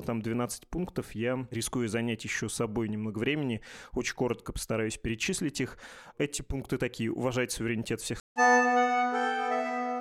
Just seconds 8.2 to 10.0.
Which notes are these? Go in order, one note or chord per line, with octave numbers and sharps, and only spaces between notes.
B3 A5
B3
F#5
B3
A4 G5
B3
E5
B3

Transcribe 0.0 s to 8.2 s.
там 12 пунктов, я рискую занять еще с собой немного времени, очень коротко постараюсь перечислить их. Эти пункты такие. Уважать суверенитет всех